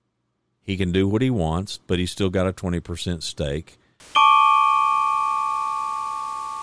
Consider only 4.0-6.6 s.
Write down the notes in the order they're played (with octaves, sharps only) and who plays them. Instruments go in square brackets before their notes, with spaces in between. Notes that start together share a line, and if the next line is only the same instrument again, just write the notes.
[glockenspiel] A5 C#6 D6 D7 D#7 G7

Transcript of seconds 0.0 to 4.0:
He can do what he wants, but he's still got a 20% stake